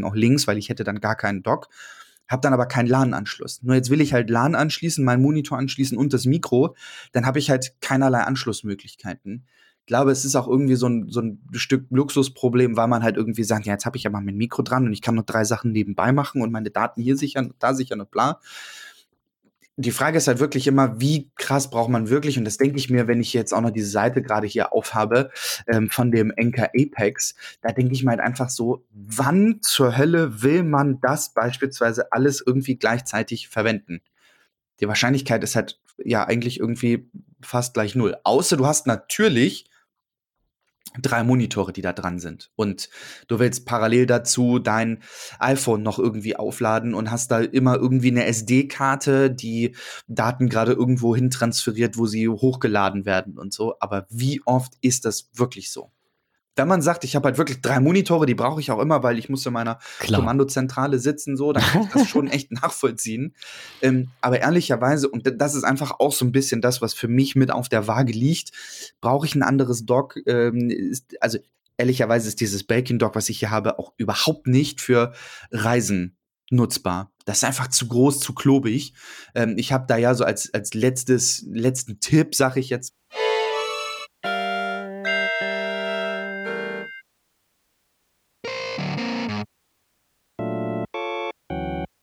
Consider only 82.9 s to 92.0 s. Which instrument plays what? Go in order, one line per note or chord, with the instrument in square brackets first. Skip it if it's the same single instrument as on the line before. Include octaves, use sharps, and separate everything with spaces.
[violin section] A4 B4 C#5 D#5 F5
D5 C#6 E6
[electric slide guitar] G3 [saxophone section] A#4 E5 F5
[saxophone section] A#4 E5 [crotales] G6 C7 F7
[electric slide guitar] G3
[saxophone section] E2 A3 A#4
[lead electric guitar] A#4 C5
D3 F#3
A#3 C4
G#2
[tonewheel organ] A#2 F#3 A3 D4 F4 E5
F4 A4 C#5 A5 C#6 D6
D2 E3 F#3 C#4 F#5 G5